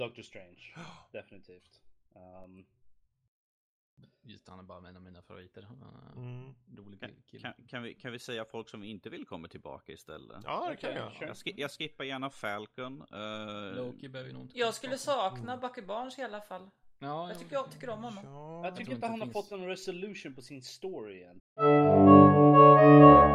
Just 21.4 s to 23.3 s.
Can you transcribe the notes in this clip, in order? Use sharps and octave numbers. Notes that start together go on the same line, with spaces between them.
D3 E5
G2
D3 C#5
D3
D3 C#5
D3 D#5
D2 C#5